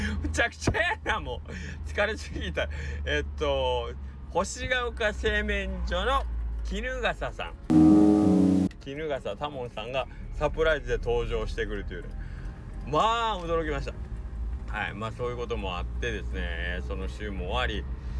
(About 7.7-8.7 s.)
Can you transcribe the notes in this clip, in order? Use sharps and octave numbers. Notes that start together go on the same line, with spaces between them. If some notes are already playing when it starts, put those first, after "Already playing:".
Already playing: E2 G#2
G#3
F#2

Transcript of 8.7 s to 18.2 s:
衣笠多門さんがサプライズで登場してくるというね。まあ驚きました。はいまあそういうこともあってですねその週も終わり。